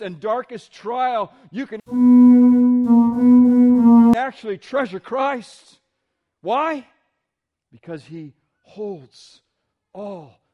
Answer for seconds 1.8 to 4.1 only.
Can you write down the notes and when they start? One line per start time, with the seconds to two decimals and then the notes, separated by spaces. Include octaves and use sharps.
1.91 B3
2.85 A#3
3.16 B3
3.47 B3
3.78 A#3